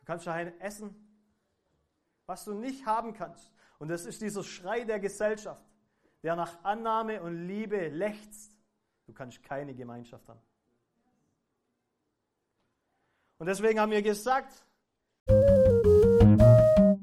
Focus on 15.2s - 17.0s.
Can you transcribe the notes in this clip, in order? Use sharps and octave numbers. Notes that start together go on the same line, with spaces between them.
G#2 C5
C#5
G2
C5
G2
A#4
F2 G#4
G2 A#4
G#2
A#2 D#5
C#3
G3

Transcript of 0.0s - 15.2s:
kannst daheim essen. Was du nicht haben kannst. Und das ist dieser Schrei der Gesellschaft, der nach Annahme und Liebe lechzt. Du kannst keine Gemeinschaft haben. Und deswegen haben wir gesagt,